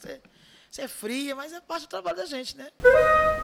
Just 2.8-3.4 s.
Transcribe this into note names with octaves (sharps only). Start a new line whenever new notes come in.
B4
C5
D#5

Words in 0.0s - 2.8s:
você. Você é fria, mas é parte do trabalho da gente, né?